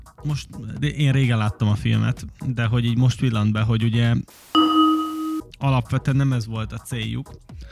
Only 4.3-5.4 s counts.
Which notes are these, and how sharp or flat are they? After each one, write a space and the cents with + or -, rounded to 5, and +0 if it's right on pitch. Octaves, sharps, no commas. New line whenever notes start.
D#4 +20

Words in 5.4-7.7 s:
alapvetően nem ez volt a céljuk,